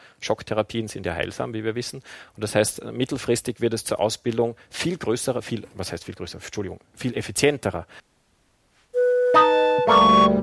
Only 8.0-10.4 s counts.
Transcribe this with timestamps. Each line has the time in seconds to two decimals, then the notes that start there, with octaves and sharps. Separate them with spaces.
8.95 B4
9.34 D#4 D#5 A5
9.87 D2 G3 A3 A#3 D5 C#6